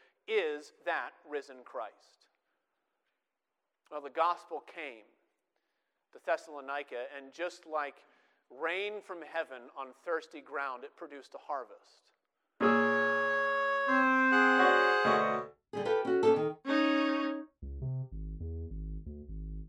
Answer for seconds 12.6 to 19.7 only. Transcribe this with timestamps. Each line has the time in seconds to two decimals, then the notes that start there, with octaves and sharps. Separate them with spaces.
12.61 A#2 G#4 C#5 E6
13.88 C4 C5
14.32 G#4 F#5 F#6
14.57 C#4 F#4 D5
15.04 D2 B2 F#4 C#5 D#5
15.73 D3 G3 G#4
15.85 F4 G4 A4 B4
16.05 C#4 F#4
16.23 B3 C#4 D#4 G4 A4
16.36 D#3
16.65 C#4 D#4
17.62 C#2
17.82 C3
18.12 G#1
18.40 E2
18.70 G#1
19.06 D2
19.29 G#1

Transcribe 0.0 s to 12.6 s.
is that risen Christ. Well, the gospel came to Thessalonica, and just like rain from heaven on thirsty ground, it produced a harvest.